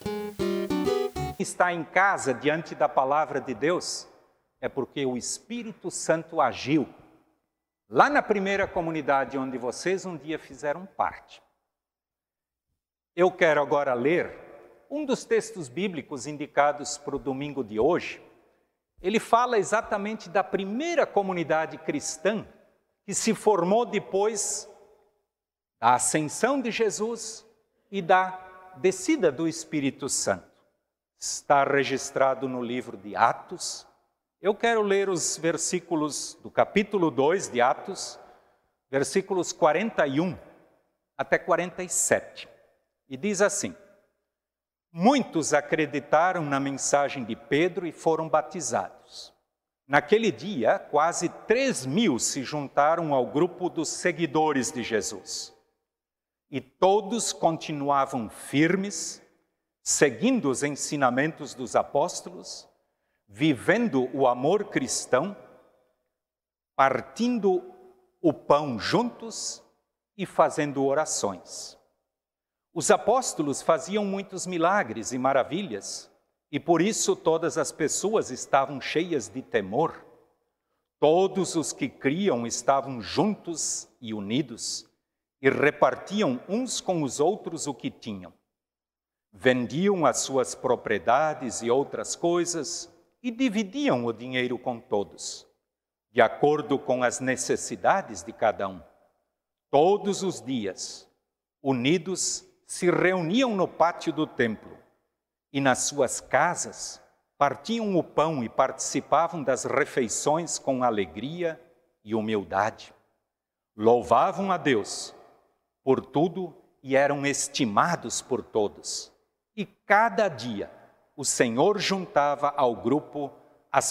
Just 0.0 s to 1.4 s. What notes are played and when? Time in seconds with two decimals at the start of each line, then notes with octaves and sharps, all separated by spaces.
0.01 F2 G#3
0.39 G3 F4 D#5
0.70 F#3 C4 D4 F#4
0.85 B3 G4 G#4 B4
1.16 D2 C#3 F#4 F#5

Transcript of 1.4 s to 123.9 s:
está em casa diante da palavra de Deus, é porque o Espírito Santo agiu lá na primeira comunidade onde vocês um dia fizeram parte. Eu quero agora ler um dos textos bíblicos indicados para o domingo de hoje. Ele fala exatamente da primeira comunidade cristã que se formou depois da ascensão de Jesus e da descida do Espírito Santo. Está registrado no livro de Atos, eu quero ler os versículos do capítulo 2 de Atos, versículos 41 até 47. E diz assim: Muitos acreditaram na mensagem de Pedro e foram batizados. Naquele dia, quase três mil se juntaram ao grupo dos seguidores de Jesus. E todos continuavam firmes, seguindo os ensinamentos dos apóstolos vivendo o amor cristão, partindo o pão juntos e fazendo orações. Os apóstolos faziam muitos milagres e maravilhas, e por isso todas as pessoas estavam cheias de temor. Todos os que criam estavam juntos e unidos e repartiam uns com os outros o que tinham. Vendiam as suas propriedades e outras coisas e dividiam o dinheiro com todos, de acordo com as necessidades de cada um. Todos os dias, unidos, se reuniam no pátio do templo e nas suas casas partiam o pão e participavam das refeições com alegria e humildade. Louvavam a Deus por tudo e eram estimados por todos. E cada dia o Senhor juntava ao grupo as